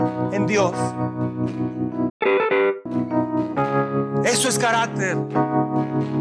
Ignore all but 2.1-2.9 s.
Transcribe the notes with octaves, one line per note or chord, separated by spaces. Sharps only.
A4
G4 B4
A4
G4 B4